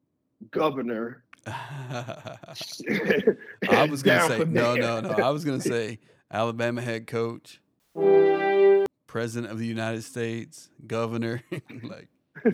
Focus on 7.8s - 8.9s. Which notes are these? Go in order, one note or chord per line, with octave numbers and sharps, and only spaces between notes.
G2 E3 G3 G4